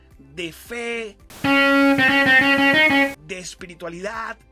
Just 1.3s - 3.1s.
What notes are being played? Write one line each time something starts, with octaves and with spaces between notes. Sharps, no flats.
C#4
C4
C#4
C4
C#4
C#4
D#4
C#4